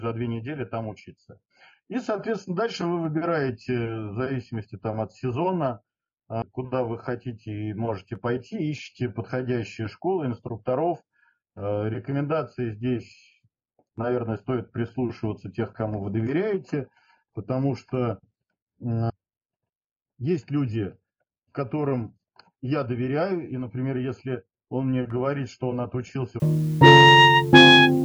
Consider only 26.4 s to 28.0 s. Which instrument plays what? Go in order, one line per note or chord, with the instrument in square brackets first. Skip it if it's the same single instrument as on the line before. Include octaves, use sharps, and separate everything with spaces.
[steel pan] D#3
[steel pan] C#3 F4 A4 [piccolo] A#5
[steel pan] D3 C4 F4 [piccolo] G#5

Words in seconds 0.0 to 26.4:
за две недели там учиться. И, соответственно, дальше вы выбираете, в зависимости там, от сезона, а, куда вы хотите и можете пойти, ищите подходящие школы, инструкторов. А, рекомендации здесь, наверное, стоит прислушиваться тех, кому вы доверяете, потому что есть люди, которым я доверяю, и, например, если он мне говорит, что он отучился